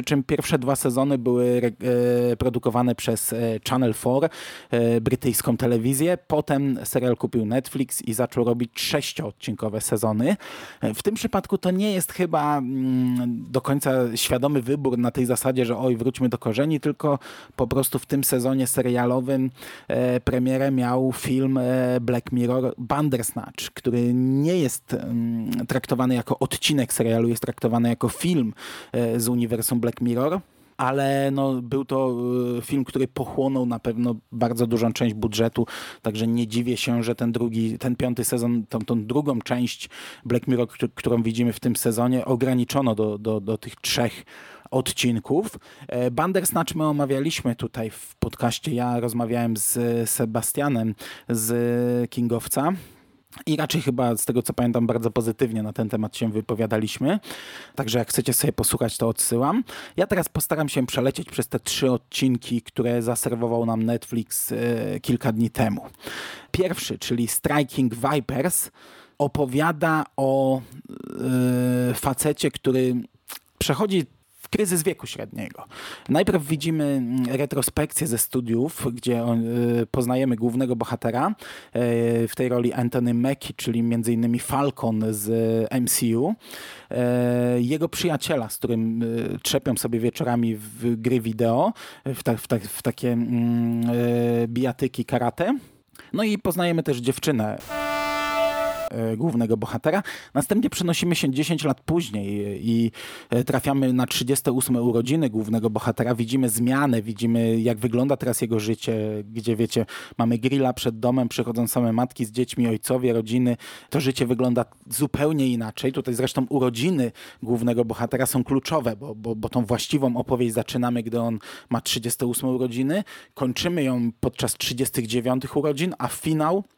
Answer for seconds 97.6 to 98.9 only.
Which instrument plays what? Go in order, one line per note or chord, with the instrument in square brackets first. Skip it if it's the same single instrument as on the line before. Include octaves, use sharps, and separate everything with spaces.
[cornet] D4 [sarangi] E5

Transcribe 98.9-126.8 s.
e, głównego bohatera. Następnie przenosimy się 10 lat później i e, trafiamy na 38 urodziny głównego bohatera. Widzimy zmianę, widzimy jak wygląda teraz jego życie, gdzie wiecie, mamy grilla przed domem, przychodzą same matki z dziećmi, ojcowie, rodziny. To życie wygląda zupełnie inaczej. Tutaj zresztą urodziny głównego bohatera są kluczowe, bo, bo, bo tą właściwą opowieść zaczynamy, gdy on ma 38 urodziny, kończymy ją podczas 39 urodzin, a finał